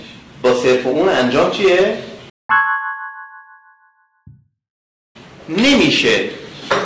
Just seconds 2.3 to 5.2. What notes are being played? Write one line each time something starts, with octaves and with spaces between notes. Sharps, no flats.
A5 C6 C#6 E6 F#6 G#6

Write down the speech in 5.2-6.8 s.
نمیشه.